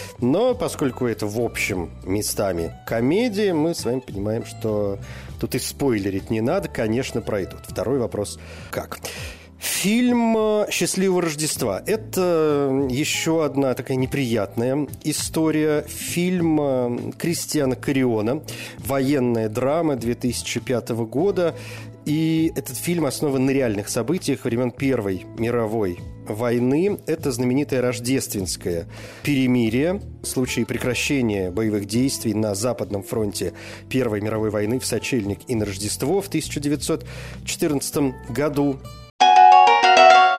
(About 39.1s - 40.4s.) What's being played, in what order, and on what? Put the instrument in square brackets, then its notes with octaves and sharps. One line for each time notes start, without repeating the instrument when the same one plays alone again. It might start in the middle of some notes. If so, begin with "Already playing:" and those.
[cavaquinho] F#4 G#5
F#4
C#5
A#4
F#4 F5
F#4 E5
C#5 F5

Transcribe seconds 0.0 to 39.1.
Но поскольку это в общем местами комедия, мы с вами понимаем, что тут и спойлерить не надо, конечно, пройдут. Второй вопрос– как? Фильм э, «Счастливого Рождества»– это еще одна такая неприятная история. Фильм э, Кристиана Кариона, военная драма 2005 года. И этот фильм основан на реальных событиях времен Первой мировой войны. Это знаменитое рождественское перемирие в случае прекращения боевых действий на Западном фронте Первой мировой войны в сочельник и на Рождество в 1914 году.